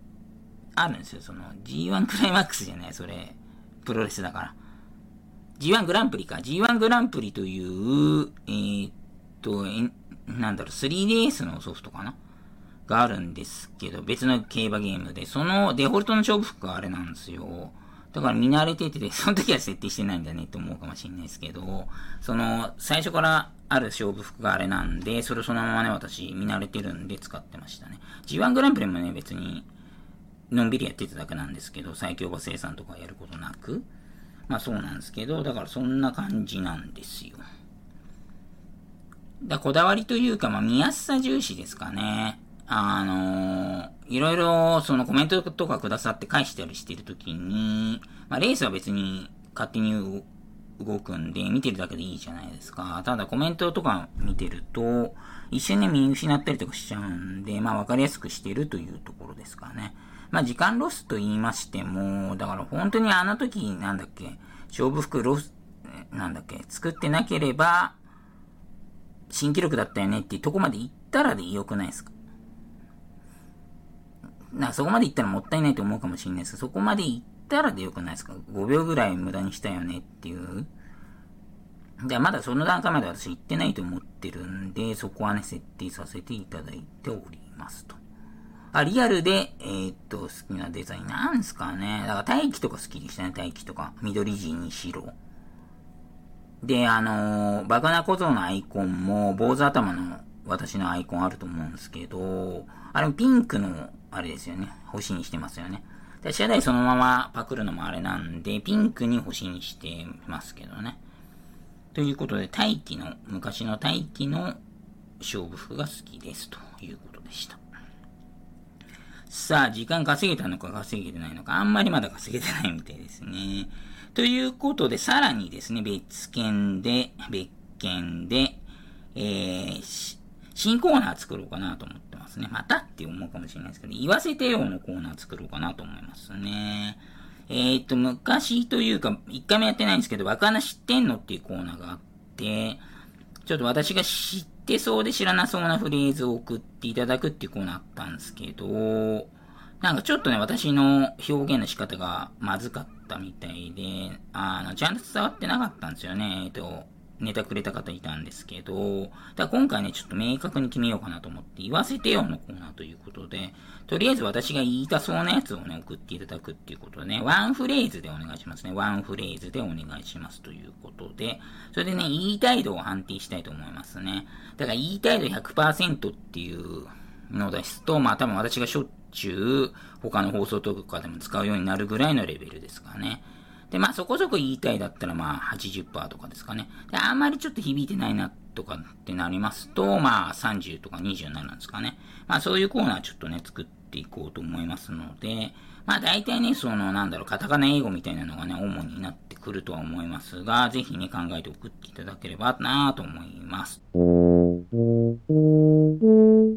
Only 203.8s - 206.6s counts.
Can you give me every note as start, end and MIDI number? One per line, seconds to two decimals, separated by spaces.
203.95 204.58 41
204.73 205.09 46
205.29 205.92 51
206.02 206.53 57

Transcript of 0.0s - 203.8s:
あるんですよ。その、G1 クライマックスじゃない、それ。プロレスだから。G1 グランプリか。G1 グランプリという、えー、と、なんだろう、3DS のソフトかな？があるんですけど、別の競馬ゲームで、そのデフォルトの勝負服があれなんですよ。だから見慣れてて、その時は設定してないんだねって思うかもしれないですけど、その、最初からある勝負服があれなんで、それそのままね、私見慣れてるんで使ってましたね。G1 グランプリもね、別に、のんびりやってただけなんですけど、最強馬生産とかやることなく、まあそうなんですけど、だからそんな感じなんですよ。だこだわりというか、まあ見やすさ重視ですかね。あのー、いろいろ、そのコメントとかくださって返したりしてるときに、まあレースは別に勝手に動くんで、見てるだけでいいじゃないですか。ただコメントとか見てると、一瞬ね見失ったりとかしちゃうんで、まあわかりやすくしてるというところですかね。まあ時間ロスと言いましても、だから本当にあの時、なんだっけ、勝負服ロス、なんだっけ、作ってなければ、新記録だったよねっていうとこまで行ったらで良くないですか？なそこまで行ったらもったいないと思うかもしれないですけど、そこまで行ったらで良くないですか ?5 秒ぐらい無駄にしたよねっていう。じゃあまだその段階まで私行ってないと思ってるんで、そこはね、設定させていただいておりますと。あ、リアルで、えー、っと、好きなデザインなんすかね。だから大気とか好きでしたね、大気とか。緑地に白。で、あの、バカな小僧のアイコンも、坊主頭の私のアイコンあると思うんですけど、あれもピンクの、あれですよね。星にしてますよね。で、シャダイそのままパクるのもあれなんで、ピンクに星にしてますけどね。ということで、大気の、昔の大気の勝負服が好きですということでした。さあ、時間稼げたのか稼げてないのか、あんまりまだ稼げてないみたいですね。ということで、さらにですね、別件で、別件で、えー、新コーナー作ろうかなと思ってますね。またって思うかもしれないですけど、言わせてよのコーナー作ろうかなと思いますね。えっ、と、昔というか、一回もやってないんですけど、若菜知ってんのっていうコーナーがあって、ちょっと私が知ってそうで知らなそうなフレーズを送っていただくっていうコーナーあったんですけど、なんかちょっとね、私の表現の仕方がまずかったみたいで、あの、ちゃんと伝わってなかったんですよね。えっと、ネタくれた方いたんですけど、だ今回ね、ちょっと明確に決めようかなと思って、言わせてよのコーナーということで、とりあえず私が言いたそうなやつをね、送っていただくっていうことでね、ワンフレーズでお願いしますね。ワンフレーズでお願いしますということで、それでね、言いたい度を判定したいと思いますね。だから言いたい度100%っていう のですと、まあ多分私がしょっちゅう他の放送とかでも使うようになるぐらいのレベルですかね。で、まあそこそこ言いたいだったらまあ80%とかですかね。で、あんまりちょっと響いてないなとかってなりますと、まあ30とか27なんですかね。まあそういうコーナーちょっとね、作っていこうと思いますので、まあ大体ね、そのなんだろう、カタカナ英語みたいなのがね、主になってくるとは思いますが、ぜひね、考えて送っていただければなと思います。